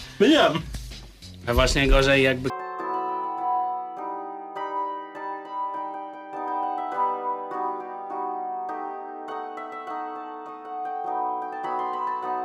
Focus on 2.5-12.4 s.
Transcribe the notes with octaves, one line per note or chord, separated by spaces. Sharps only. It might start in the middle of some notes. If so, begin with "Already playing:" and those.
Already playing: F#3 A4 C5
A5
F#3 B3 E4 A5
B5
G5
F#5
F#3 B3 E4 F#5
G3 D#4
G3 D#4 B5
G3 D#4 A5
B5
G3 D#4 G5
G5
G5
G3 B3 D#4 A5
G5
F#5
E5
G3 B3 D#4 B4
G3 B3 D#4 F#4
G4
G3 B3 D#4 F#4
A3 D#4 G4
A3 D#4 F#5
E5
E5
A3 D#4 F#5
A5
A3 D#4 D#5
F#5
G5
F#3 B3 D#4
G5
A5
F#3 B3 D#4 B5
C6
B5
A5
F#3 B3 D#4 F#5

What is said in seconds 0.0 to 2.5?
No nie mam. A właśnie gorzej jakby